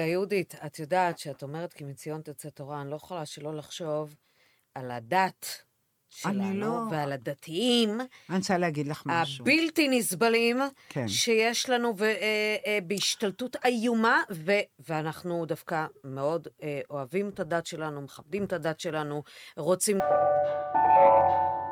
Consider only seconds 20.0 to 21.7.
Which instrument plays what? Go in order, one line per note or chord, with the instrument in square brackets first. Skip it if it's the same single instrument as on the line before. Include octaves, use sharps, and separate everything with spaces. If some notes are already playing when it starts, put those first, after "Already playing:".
Already playing: [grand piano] D5 F#5
D5 F#5
F#5 A5
F#5 A5
C#5 E5
G5 B5
F#5 A5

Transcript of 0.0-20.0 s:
יהודית, את יודעת שאת אומרת כי מציון תצא תורה, אני לא יכולה שלא לחשוב על הדת שלנו, לא- ועל הדתיים אני רוצה להגיד לך משהו. הבלתי נסבלים כן. שיש לנו ו- אה, אה, בהשתלטות איומה, ו- ואנחנו דווקא מאוד אה, אוהבים את הדת שלנו, מכבדים את הדת שלנו, רוצים